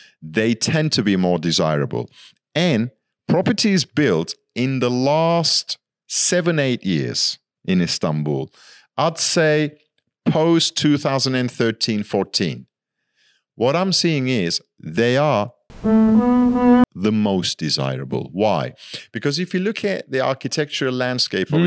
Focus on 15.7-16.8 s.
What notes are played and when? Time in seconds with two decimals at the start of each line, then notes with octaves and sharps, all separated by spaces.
15.85 A3
16.19 B3
16.52 B3